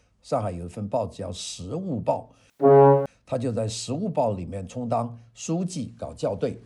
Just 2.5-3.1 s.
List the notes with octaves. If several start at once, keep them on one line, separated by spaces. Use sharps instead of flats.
C#3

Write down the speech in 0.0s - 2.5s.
上海有一份报纸叫《时务报》，